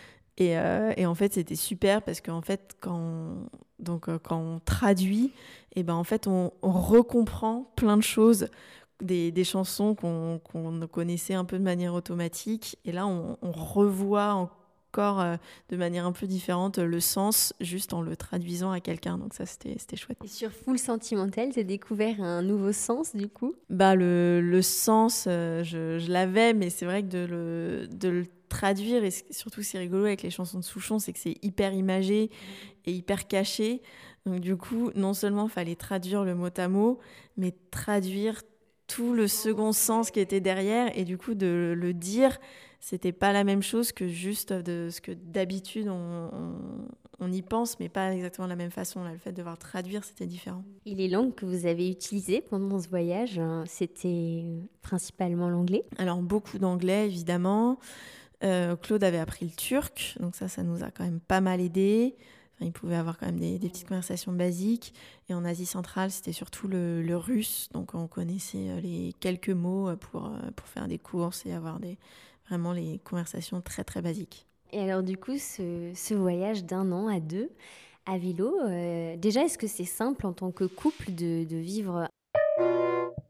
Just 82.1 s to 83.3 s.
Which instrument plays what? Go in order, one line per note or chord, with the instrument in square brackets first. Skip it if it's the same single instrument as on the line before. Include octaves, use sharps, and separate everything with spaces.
[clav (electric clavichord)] D5 D#5
[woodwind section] B2 F4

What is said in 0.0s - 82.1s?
Et, en fait, c'était super parce qu'en fait, quand on, donc, quand on traduit, et ben en fait, on, recomprend plein de choses des, chansons qu'on qu'on connaissait un peu de manière automatique. Et là, on, on revoit euh, de manière un peu différente le sens juste en le traduisant à quelqu'un. Donc ça, c'était c'était chouette. Et sur Full Sentimental, tu as découvert un nouveau sens du coup? Bah le, le sens, euh, je, je l'avais, mais c'est vrai que de le, de le traduire, et surtout c'est rigolo avec les chansons de Souchon, c'est que c'est hyper imagé et hyper caché. Donc du coup, non seulement fallait traduire le mot à mot, mais traduire tout le second sens qui était derrière, et du coup de le dire, c'était pas la même chose que juste de ce que d'habitude on, on, on y pense, mais pas exactement de la même façon. Là, le fait de devoir traduire, c'était différent. Et les langues que vous avez utilisées pendant ce voyage, hein, c'était principalement l'anglais? Alors beaucoup d'anglais évidemment. Euh, Claude avait appris le turc, donc ça, ça nous a quand même pas mal aidé. Enfin, il pouvait avoir quand même des, petites conversations basiques. Et en Asie centrale, c'était surtout le, russe, donc on connaissait euh, les quelques mots euh, pour, euh, pour faire des courses et avoir des, vraiment les conversations très très basiques. Et alors du coup, ce voyage d'un an à deux à vélo, euh, déjà, est-ce que c'est simple en tant que couple de, de vivre